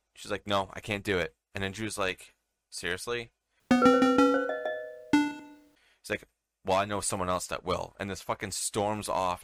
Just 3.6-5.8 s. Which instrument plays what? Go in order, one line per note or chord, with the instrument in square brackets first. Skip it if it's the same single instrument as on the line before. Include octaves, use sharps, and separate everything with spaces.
[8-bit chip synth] B3 [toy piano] C5
[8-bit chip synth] C4 [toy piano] B4
[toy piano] C5
[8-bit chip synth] C4 [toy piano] B4
[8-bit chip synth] C#4 [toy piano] B4
[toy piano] C5
D#5
D#5
[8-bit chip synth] D4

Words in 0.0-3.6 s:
She's like, no, I can't do it. And then Drew's like, seriously?